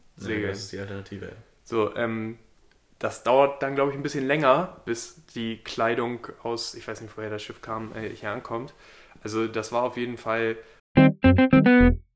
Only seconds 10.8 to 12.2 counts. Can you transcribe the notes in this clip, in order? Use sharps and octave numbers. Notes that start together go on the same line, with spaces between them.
D#3 G3 C4
F#2 C4
C4
D#3 G3 C4
B3
E1